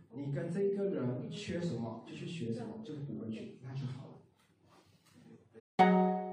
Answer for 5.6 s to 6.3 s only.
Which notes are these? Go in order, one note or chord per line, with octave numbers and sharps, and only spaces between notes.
F#3 G#4 D#5 F#5 A#5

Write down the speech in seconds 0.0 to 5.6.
你跟这个人缺什么，就去学什么，就补回去，那就好了。